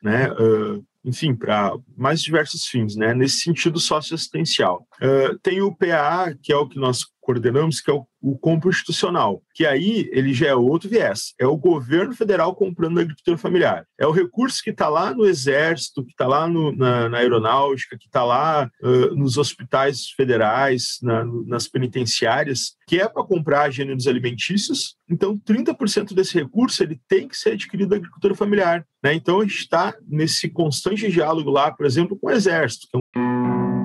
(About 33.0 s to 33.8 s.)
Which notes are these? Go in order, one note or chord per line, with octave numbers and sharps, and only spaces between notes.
B2
C2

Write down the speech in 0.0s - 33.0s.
né? Uh, enfim, para mais diversos fins, né? Nesse sentido socioassistencial. Uh, tem o PA, que é o que nós coordenamos, que é o, o compro institucional, que aí ele já é outro viés. É o governo federal comprando a agricultura familiar. É o recurso que está lá no Exército, que está lá no, na, na, aeronáutica, que está lá uh, nos hospitais federais, na, nas penitenciárias, que é para comprar gêneros alimentícios. Então, 30% desse recurso ele tem que ser adquirido da agricultura familiar. Né? Então, a gente está nesse constante diálogo lá, por exemplo, com o Exército, que é